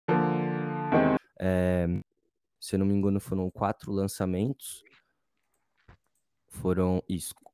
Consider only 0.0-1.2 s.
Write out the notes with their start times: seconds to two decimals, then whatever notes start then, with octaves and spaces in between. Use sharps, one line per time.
0.08 D3 F3 A#3
0.92 E2 C3 D#3 G#3 C4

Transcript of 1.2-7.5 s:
é, se eu não me engano, foram quatro lançamentos. Foram isso,